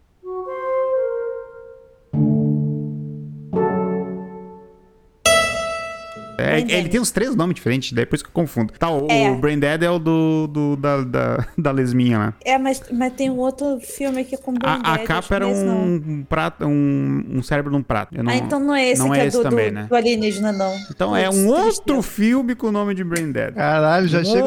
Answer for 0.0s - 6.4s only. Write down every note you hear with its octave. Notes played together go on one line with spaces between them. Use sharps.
F#4
C5
A#4
D3 A3
F#3 A4
E5